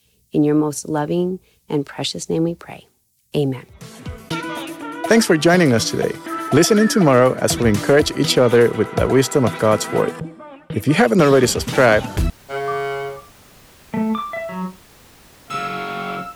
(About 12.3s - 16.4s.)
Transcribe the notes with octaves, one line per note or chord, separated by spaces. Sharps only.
C#3
D6
A3
D6
E5
F#3
C#3 F#3 F5 E6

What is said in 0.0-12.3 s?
In your most loving and precious name we pray. Amen. Thanks for joining us today. Listen in tomorrow as we encourage each other with the wisdom of God's Word. If you haven't already subscribed,